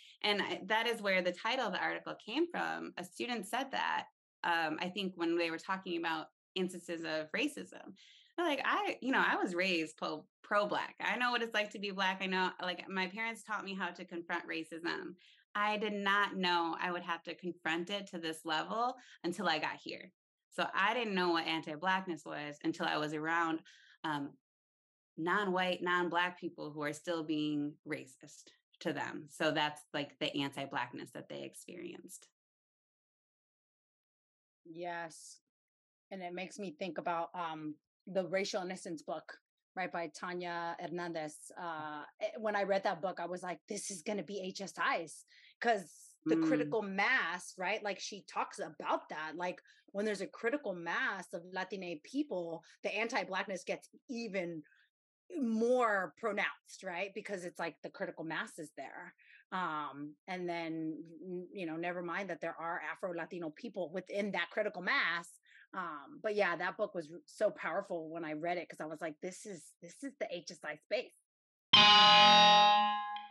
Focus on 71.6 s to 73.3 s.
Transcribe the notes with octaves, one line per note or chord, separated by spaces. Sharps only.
G#5 C6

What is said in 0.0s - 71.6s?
And I, that is where the title of the article came from. A student said that, um, I think, when they were talking about instances of racism. Like I, you know, I was raised pro pro black. I know what it's like to be black. I know like my parents taught me how to confront racism. I did not know I would have to confront it to this level until I got here. So I didn't know what anti-blackness was until I was around um, non-white, non-black people who are still being racist to them. So that's like the anti-blackness that they experienced. Yes. And it makes me think about um the racial innocence book right by tanya hernandez uh eh, when i read that book i was like this is going to be hsis because the mm. critical mass right like she talks about that like when there's a critical mass of latina people the anti-blackness gets even more pronounced right? Because it's like the critical mass is there um and then you know never mind that there are afro latino people within that critical mass um but yeah that book was so powerful when i read it because i was like this is this is the hsi space